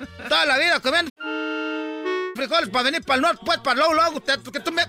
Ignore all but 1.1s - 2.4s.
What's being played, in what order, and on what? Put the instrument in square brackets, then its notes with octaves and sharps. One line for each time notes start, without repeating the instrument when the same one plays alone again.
[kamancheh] D#4 A4 [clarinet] F6
[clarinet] F#4